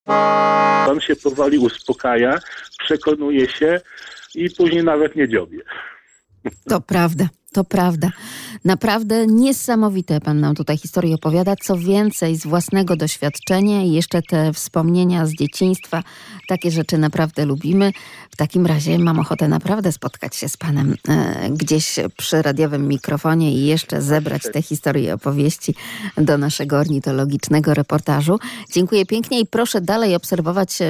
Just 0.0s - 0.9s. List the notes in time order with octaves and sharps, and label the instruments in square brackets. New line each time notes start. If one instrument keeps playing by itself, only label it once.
[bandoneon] D#3 G#3 C#4 G#4